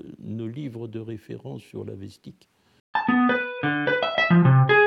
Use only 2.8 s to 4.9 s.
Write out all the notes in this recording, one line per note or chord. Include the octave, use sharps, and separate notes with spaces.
A5
B3
B4
D3
B4
E5
E5
F3
C3
G#4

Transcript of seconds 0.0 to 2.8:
nos livres de référence sur la vestique,